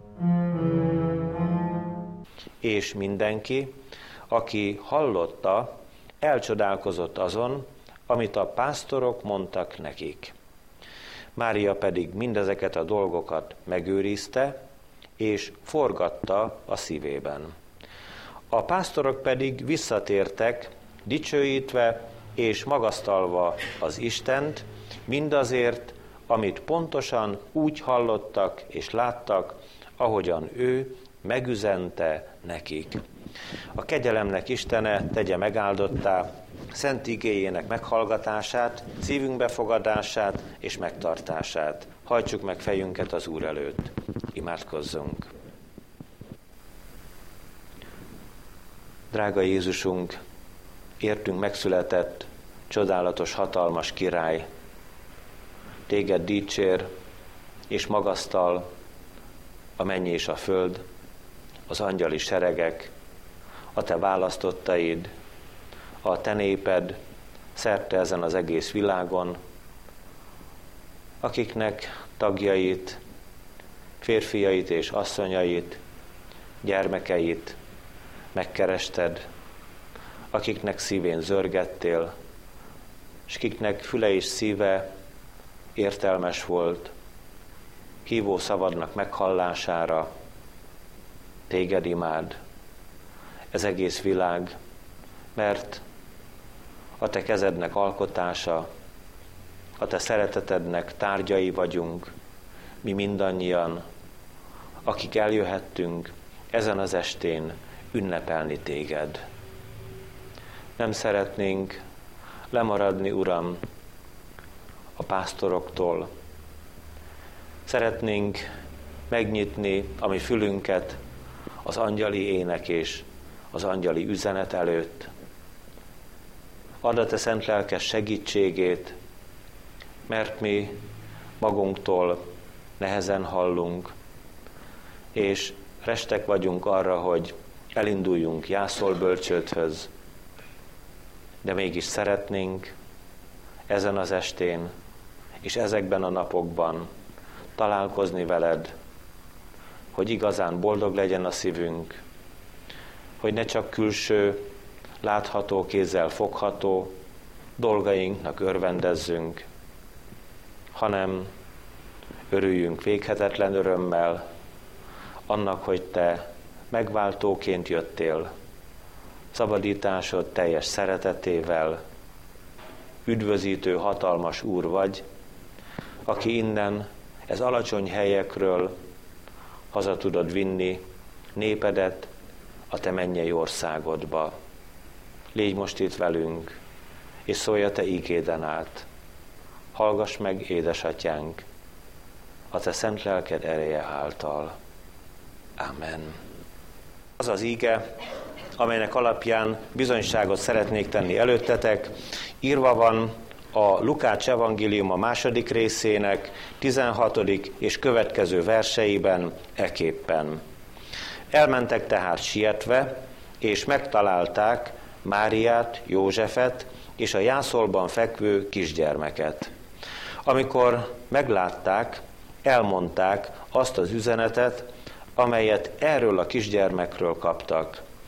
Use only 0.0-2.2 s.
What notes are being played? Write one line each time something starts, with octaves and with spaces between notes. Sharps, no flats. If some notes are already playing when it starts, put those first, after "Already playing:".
Already playing: G#2
F3
F2 C#3 E3
G#2 F3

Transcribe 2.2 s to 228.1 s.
És mindenki, aki hallotta, elcsodálkozott azon, amit a pásztorok mondtak nekik. Mária pedig mindezeket a dolgokat megőrizte, és forgatta a szívében. A pásztorok pedig visszatértek, dicsőítve és magasztalva az Istent, mindazért, amit pontosan úgy hallottak és láttak, ahogyan ő megüzente nekik. A kegyelemnek Istene tegye megáldottá szent igéjének meghallgatását, szívünk befogadását és megtartását. Hajtsuk meg fejünket az Úr előtt. Imádkozzunk. Drága Jézusunk, értünk megszületett, csodálatos, hatalmas király, téged dicsér és magasztal a mennyi és a föld, az angyali seregek, a te választottaid, a te néped szerte ezen az egész világon, akiknek tagjait, férfiait és asszonyait, gyermekeit megkerested, akiknek szívén zörgettél, és akiknek füle és szíve értelmes volt, hívó szavadnak meghallására, téged imád, ez egész világ, mert a te kezednek alkotása, a te szeretetednek tárgyai vagyunk, mi mindannyian, akik eljöhettünk ezen az estén ünnepelni téged. Nem szeretnénk lemaradni, Uram, a pásztoroktól. Szeretnénk megnyitni a mi fülünket az angyali ének és az angyali üzenet előtt. Add a te szent lelkes segítségét, mert mi magunktól nehezen hallunk, és restek vagyunk arra, hogy elinduljunk Jászol bölcsődhöz, de mégis szeretnénk ezen az estén és ezekben a napokban találkozni veled, hogy igazán boldog legyen a szívünk, hogy ne csak külső, látható, kézzel fogható dolgainknak örvendezzünk, hanem örüljünk véghetetlen örömmel annak, hogy te megváltóként jöttél, szabadításod teljes szeretetével, üdvözítő hatalmas úr vagy, aki innen, ez alacsony helyekről haza tudod vinni népedet a te mennyei országodba. Légy most itt velünk, és szólj a te ígéden át. Hallgass meg, édesatyánk, a te szent lelked ereje által. Amen. Az az íge, amelynek alapján bizonyságot szeretnék tenni előttetek, írva van a Lukács evangélium a második részének 16. és következő verseiben eképpen. Elmentek tehát sietve, és megtalálták Máriát, Józsefet és a jászolban fekvő kisgyermeket. Amikor meglátták, elmondták azt az üzenetet, amelyet erről a kisgyermekről kaptak,